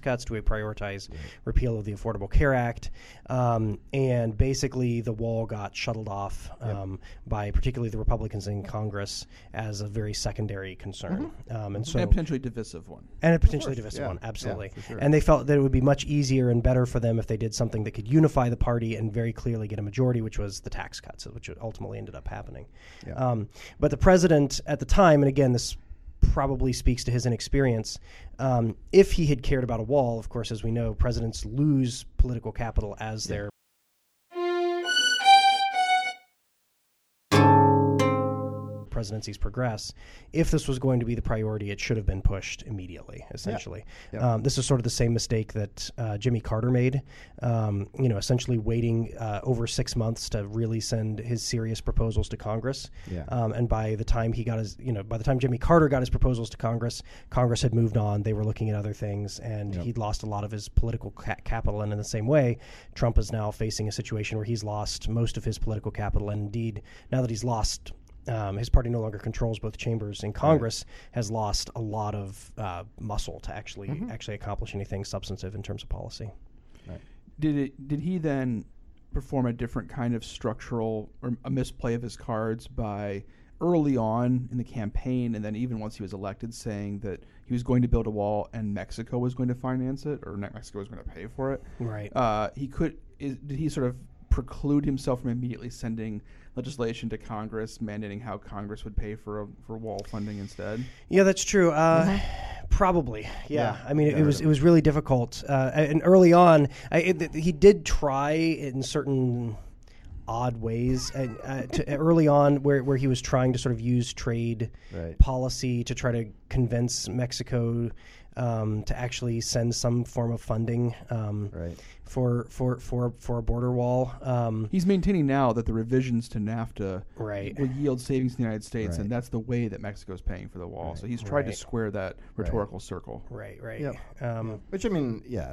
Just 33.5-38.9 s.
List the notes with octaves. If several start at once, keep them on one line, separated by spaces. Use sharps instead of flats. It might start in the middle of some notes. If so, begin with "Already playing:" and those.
F4
F#6
G5
F#5
G#2 D3 C#4 D4 A4
C4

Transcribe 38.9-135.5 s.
presidencies progress. If this was going to be the priority, it should have been pushed immediately, essentially. Um, this is sort of the same mistake that uh, Jimmy Carter made, um, you know, essentially waiting uh, over six months to really send his serious proposals to Congress. Yeah. Um, and by the time he got his, you know, by the time Jimmy Carter got his proposals to Congress, Congress had moved on. They were looking at other things, and he'd lost a lot of his political ca- capital. And in the same way, Trump is now facing a situation where he's lost most of his political capital. And indeed, now that he's lost um, his party no longer controls both chambers in Congress, has lost a lot of uh, muscle to actually Mm-hmm. actually accomplish anything substantive in terms of policy. Did it? Did he then perform a different kind of structural or a misplay of his cards by early on in the campaign, and then even once he was elected, saying that he was going to build a wall and Mexico was going to finance it, or Mexico was going to pay for it? Right. Uh, he could. Is, did he sort of preclude himself from immediately sending legislation to Congress mandating how Congress would pay for a, for wall funding instead? Yeah, that's true. Uh, Probably, yeah. Yeah, I mean, it, yeah, was it was really difficult, uh, and early on, I, it, he did try in certain odd ways. And, uh, to, early on, where where he was trying to sort of use trade Right. policy to try to convince Mexico um, to actually send some form of funding um, Right. for for for for a border wall. Um, He's maintaining now that the revisions to NAFTA Right. will yield savings in the United States, Right. and that's the way that Mexico is paying for the wall. So he's tried to square that rhetorical circle. right, right. Yep. Um, Which I mean, yeah,